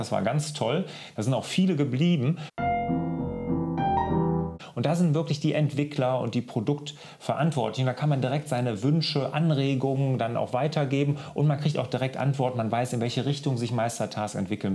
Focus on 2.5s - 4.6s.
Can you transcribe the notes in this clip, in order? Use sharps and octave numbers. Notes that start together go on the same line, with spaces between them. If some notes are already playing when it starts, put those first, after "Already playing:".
F1 F5
F2 E3
F1
F2 E3
E1 G5
A#5
E2 E3 G3